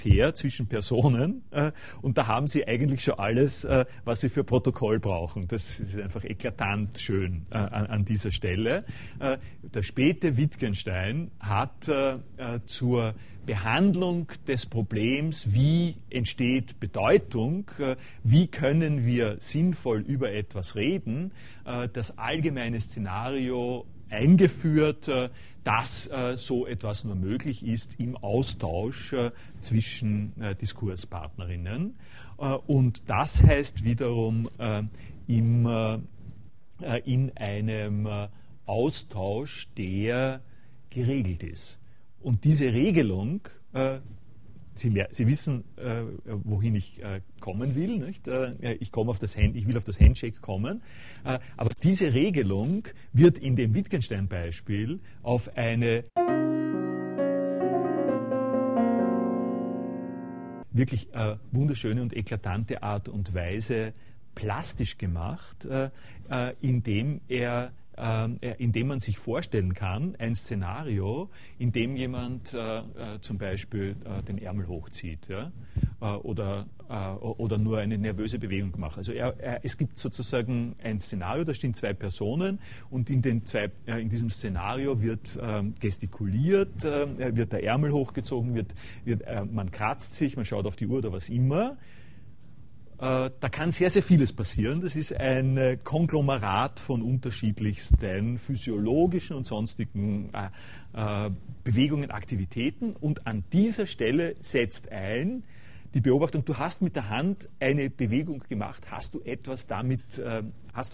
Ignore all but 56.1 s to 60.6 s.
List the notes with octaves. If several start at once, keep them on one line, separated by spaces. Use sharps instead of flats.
F4
C3 D#4
F#3
F#3 C#4
C3 F#4
F4
D#4
C#4
A#2 C4
C4
A#2 C4
A#3
F#3 C4